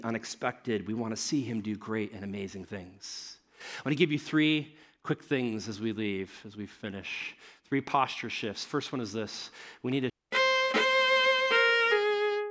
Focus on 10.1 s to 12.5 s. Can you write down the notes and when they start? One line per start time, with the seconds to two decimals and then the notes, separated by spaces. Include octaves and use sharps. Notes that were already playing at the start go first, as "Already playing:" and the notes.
10.32 C5
10.72 C5
11.51 A#4
11.92 G#4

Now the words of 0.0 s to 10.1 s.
unexpected. We want to see Him do great and amazing things. I want to give you three quick things as we leave, as we finish. Three posture shifts. First one is this we need a